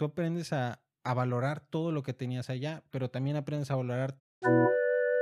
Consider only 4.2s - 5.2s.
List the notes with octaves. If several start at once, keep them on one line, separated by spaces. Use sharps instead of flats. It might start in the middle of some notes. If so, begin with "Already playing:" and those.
B2 B3 E4 B4 D5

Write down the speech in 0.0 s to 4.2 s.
Tú aprendes a, a valorar todo lo que tenías allá, pero también aprendes a valorar